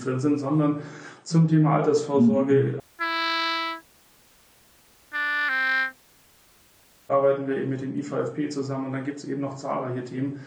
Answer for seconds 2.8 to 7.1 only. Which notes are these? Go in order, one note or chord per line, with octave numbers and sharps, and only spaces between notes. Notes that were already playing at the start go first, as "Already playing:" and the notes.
E4
D4
C4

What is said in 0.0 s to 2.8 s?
drin sind, sondern zum Thema Altersvorsorge mhm.